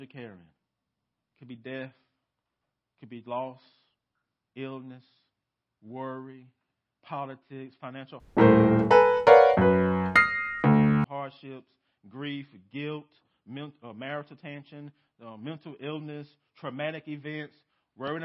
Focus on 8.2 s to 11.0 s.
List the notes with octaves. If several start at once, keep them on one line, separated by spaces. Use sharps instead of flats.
D#1 A2 A#4 C5
A4 B4 G#5 A#5
A#4 B4 C#5 D5 F5 F#5
F#2 B4
D#6 F6 A#6 C7
D2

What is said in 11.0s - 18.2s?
hardships, grief, guilt, uh, marital tension, uh, mental illness, traumatic events, worrying